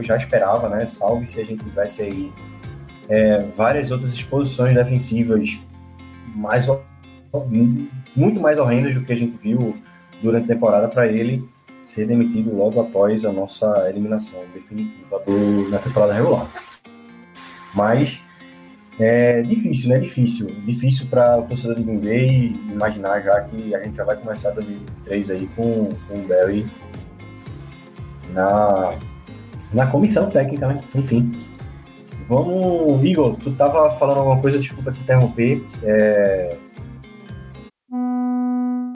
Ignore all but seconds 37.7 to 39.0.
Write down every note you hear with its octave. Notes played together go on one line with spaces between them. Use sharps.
B3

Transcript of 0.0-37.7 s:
eu já esperava, né? Salve se a gente tivesse aí é, várias outras exposições defensivas mais muito mais horrendas do que a gente viu durante a temporada para ele ser demitido logo após a nossa eliminação definitiva do, na temporada regular. Mas é difícil, né? Difícil. Difícil para o torcedor de Green imaginar já que a gente já vai começar 2023 aí com, com o Barry na, na comissão técnica, né? Enfim. Vamos, Igor, tu tava falando alguma coisa, desculpa te interromper. É...